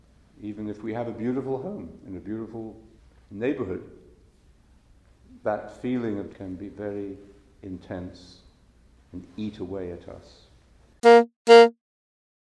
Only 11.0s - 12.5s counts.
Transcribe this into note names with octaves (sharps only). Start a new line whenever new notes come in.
A#3
A#3